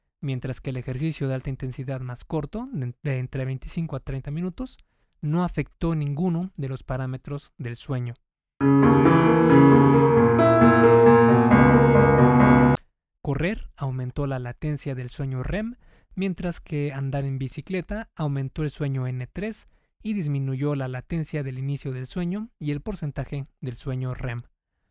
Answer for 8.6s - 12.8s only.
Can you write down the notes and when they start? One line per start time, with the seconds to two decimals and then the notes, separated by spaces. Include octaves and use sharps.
8.61 C#3
8.82 D#2
9.05 E3
9.28 A#3
9.50 C#3
9.71 D#2
9.94 A#3
10.17 A#2
10.39 E4
10.61 A#2
10.83 A#3
11.06 A#2
11.28 B2
11.51 C#2
11.73 A#3
11.95 C#2
12.18 B2
12.40 C#2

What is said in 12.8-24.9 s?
Correr aumentó la latencia del sueño REM, mientras que andar en bicicleta aumentó el sueño N3 y disminuyó la latencia del inicio del sueño y el porcentaje del sueño REM.